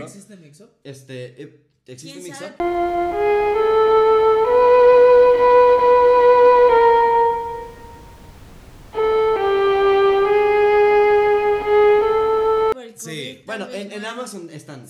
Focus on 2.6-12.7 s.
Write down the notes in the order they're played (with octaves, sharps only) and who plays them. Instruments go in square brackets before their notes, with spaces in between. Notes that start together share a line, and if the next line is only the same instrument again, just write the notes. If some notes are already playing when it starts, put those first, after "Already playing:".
Already playing: [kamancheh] F4
G#4
A4
B4
B4
B4
A#4
A4
G4
G#4
G#4
A4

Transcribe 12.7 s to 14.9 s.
por el COVID? Sí. Bueno, en, en. Amazon están.